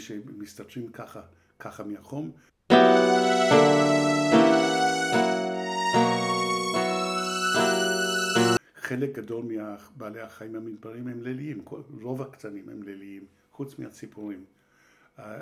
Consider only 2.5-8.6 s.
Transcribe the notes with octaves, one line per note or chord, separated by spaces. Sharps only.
F#3 B3 E4 G4 F#5
E5
D3 A#3 D4
E3 A#3 C#4 G4 F#5
F#3 A#3 E4
A#5
B2 F#3 A#3 C#6
F#3 B3 E4 E6
F#6
F#3 A#3 E4 G4
E6
A#2 F#3 A#3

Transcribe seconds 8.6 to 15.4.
חלק גדול מבעלי החיים המדברים הם ליליים, רוב הקטנים הם ליליים, חוץ מהציפורים אה,